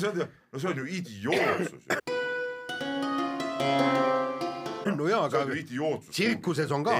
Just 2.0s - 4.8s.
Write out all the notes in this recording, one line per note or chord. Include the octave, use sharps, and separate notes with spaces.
B4
F#5
C#4
D#5
F4
E5
C#3
C4
G4
F4
A3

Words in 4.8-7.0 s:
No jaa, aga tsirkuses on ka.